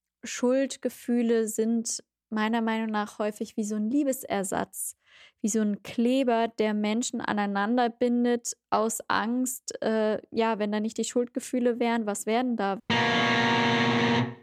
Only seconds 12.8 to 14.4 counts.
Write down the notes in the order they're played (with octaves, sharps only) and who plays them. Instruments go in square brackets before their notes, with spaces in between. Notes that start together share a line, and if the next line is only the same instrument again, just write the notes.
[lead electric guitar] B2 A#3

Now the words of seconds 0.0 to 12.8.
Schuldgefühle sind meiner Meinung nach häufig wie so ein Liebesersatz, wie so ein Kleber, der Menschen aneinander bindet aus Angst. Äh, ja, wenn da nicht die Schuldgefühle wären, was wären da?